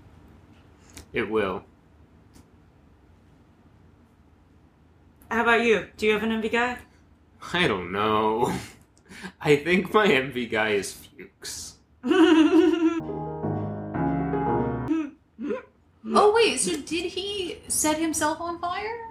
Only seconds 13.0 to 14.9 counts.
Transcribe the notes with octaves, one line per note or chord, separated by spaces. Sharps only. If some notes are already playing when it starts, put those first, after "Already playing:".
Already playing: D#2 D#3
G#4
A#4
G#1 G#2 D#3 F#4
C#2 C#3 E3
F#4
G#4
C#2 B2 A#4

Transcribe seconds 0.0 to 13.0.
It will. How about you? Do you have an envy guy? I don't know. I think my envy guy is Fuchs.